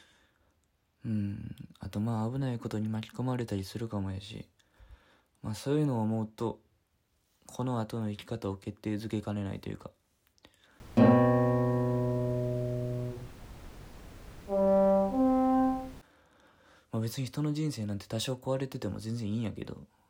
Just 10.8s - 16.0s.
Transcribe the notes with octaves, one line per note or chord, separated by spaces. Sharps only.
B2 C4
G3
C4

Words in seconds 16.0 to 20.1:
まあ別に人の人生なんて多少壊れてても全然いいんやけど、